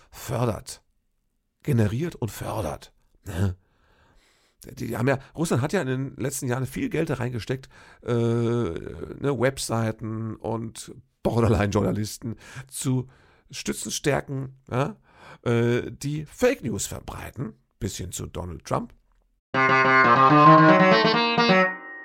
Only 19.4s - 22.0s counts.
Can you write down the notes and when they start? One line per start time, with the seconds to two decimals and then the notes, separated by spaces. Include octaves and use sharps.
19.54 C3
19.69 C3
19.85 C3
20.04 A#2
20.16 C3
20.30 D3
20.46 D#3
20.58 D#3
20.68 F#3
20.79 F#3
20.91 A3
21.04 A3
21.14 A#3
21.38 A#3
21.49 F#3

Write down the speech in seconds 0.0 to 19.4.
fördert, generiert und fördert. Ne? Die haben ja, Russland hat ja in den letzten Jahren viel Geld da reingesteckt, äh, ne, Webseiten und Borderline-Journalisten zu stützen, stärken, ja, äh, die Fake News verbreiten bis hin zu Donald Trump,